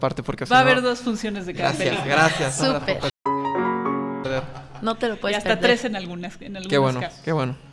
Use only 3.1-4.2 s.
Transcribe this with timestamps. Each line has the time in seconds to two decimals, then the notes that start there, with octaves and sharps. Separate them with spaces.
3.26 C#3 B5
3.45 A#5
3.55 F#3 A#3
3.65 B5
3.85 C#3 C#6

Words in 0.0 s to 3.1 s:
parte. porque Va a haber dos funciones de cada película. Gracias, gracias.